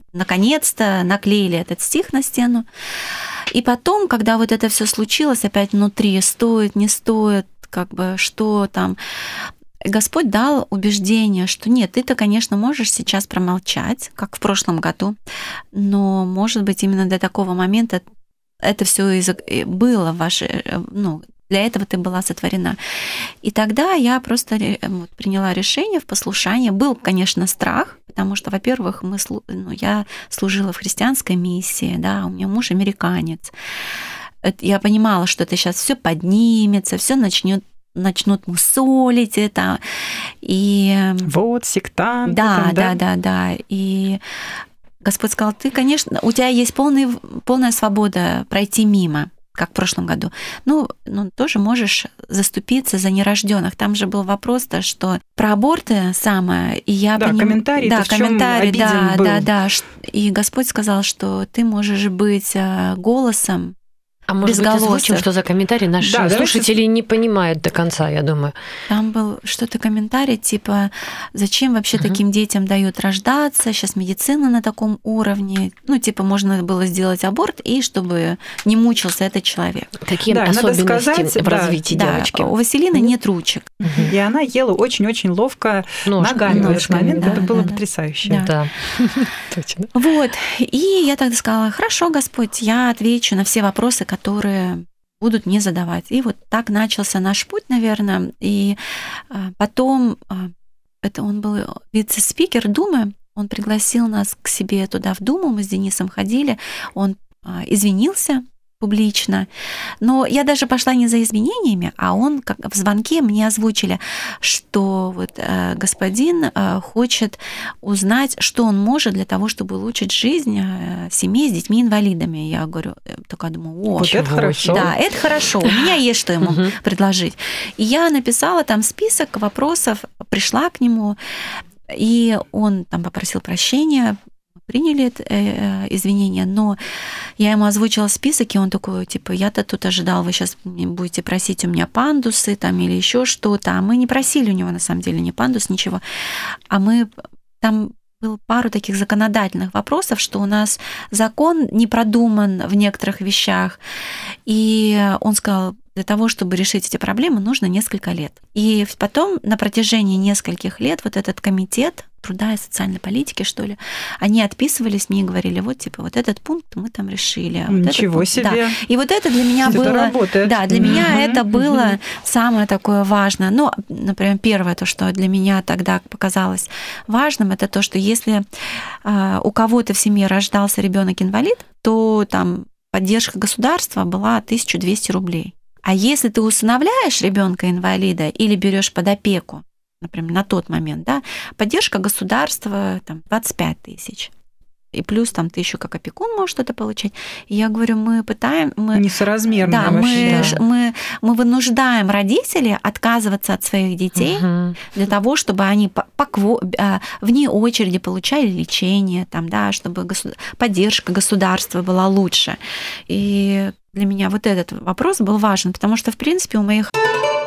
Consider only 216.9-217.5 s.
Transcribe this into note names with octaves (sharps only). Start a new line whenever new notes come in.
A4
B4
C5
D5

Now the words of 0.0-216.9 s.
наконец-то наклеили этот стих на стену. И потом, когда вот это все случилось, опять внутри, стоит, не стоит, как бы, что там, Господь дал убеждение, что нет, ты-то, конечно, можешь сейчас промолчать, как в прошлом году, но, может быть, именно до такого момента это все было в вашей, ну, для этого ты была сотворена. И тогда я просто вот, приняла решение в послушании. Был, конечно, страх, потому что, во-первых, мы, ну, я служила в христианской миссии, да, у меня муж американец. Я понимала, что это сейчас все поднимется, все начнет начнут мусолить это. И... Вот, сектант. Да, там, да, да, да, да. И Господь сказал, ты, конечно, у тебя есть полный, полная свобода пройти мимо как в прошлом году. Ну, ну, тоже можешь заступиться за нерожденных. Там же был вопрос-то, что про аборты самое, и я да, поним... комментарий, да, комментарий, да, был. да, да, и Господь сказал, что ты можешь быть э, голосом а может быть, озвучим, что за комментарий? Наши да, слушатели давайте... не понимают до конца, я думаю. Там был что-то комментарий, типа, зачем вообще угу. таким детям дают рождаться, сейчас медицина на таком уровне. Ну, типа, можно было сделать аборт, и чтобы не мучился этот человек. Такие да, особенности сказать, в развитии да, девочки. Да, у Василины нет ручек. Угу. И она ела очень-очень ловко Нож, ногами ножками, в этот момент. Да, Это было да, потрясающе. Да. да. Точно. Вот. И я тогда сказала, хорошо, Господь, я отвечу на все вопросы, которые будут мне задавать. И вот так начался наш путь, наверное. И а, потом, а, это он был вице-спикер Думы, он пригласил нас к себе туда в Думу, мы с Денисом ходили, он а, извинился публично. Но я даже пошла не за изменениями, а он как в звонке мне озвучили, что вот э, господин э, хочет узнать, что он может для того, чтобы улучшить жизнь э, семьи с детьми-инвалидами. Я говорю, э, только думаю, о, вот это хорошо. Да, это хорошо. У меня есть что ему предложить. И я написала там список вопросов, пришла к нему, и он там попросил прощения, приняли это, э, извинения, но я ему озвучила список, и он такой, типа, я-то тут ожидал, вы сейчас будете просить у меня пандусы там или еще что-то, а мы не просили у него на самом деле ни пандус, ничего, а мы там было пару таких законодательных вопросов, что у нас закон не продуман в некоторых вещах. И он сказал, для того, чтобы решить эти проблемы, нужно несколько лет. И потом на протяжении нескольких лет вот этот комитет труда и социальной политики, что ли, они отписывались мне и говорили, вот, типа, вот этот пункт мы там решили. А вот Ничего пункт, себе. Да. И вот это для меня это было... работает. Да, для меня это было самое такое важное. Ну, например, первое, то, что для меня тогда показалось важным, это то, что если а, у кого-то в семье рождался ребенок инвалид, то там поддержка государства была 1200 рублей. А если ты усыновляешь ребенка инвалида или берешь под опеку, например, на тот момент, да, поддержка государства там 25 тысяч. И плюс там ты еще как опекун можешь это получать. И я говорю, мы пытаем... Мы, Несоразмерно да, вообще. Мы, да. мы, мы вынуждаем родителей отказываться от своих детей угу. для того, чтобы они по, по, а, вне очереди получали лечение, там, да, чтобы государ... поддержка государства была лучше. И для меня вот этот вопрос был важен, потому что, в принципе, у моих